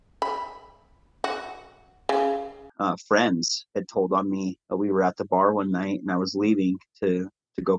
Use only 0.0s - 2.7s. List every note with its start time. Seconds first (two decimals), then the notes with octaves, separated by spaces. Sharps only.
0.22 B5
1.24 F#4
2.09 C#3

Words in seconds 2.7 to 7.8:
Uh, friends had told on me. Uh, we were at the bar one night, and I was leaving to to go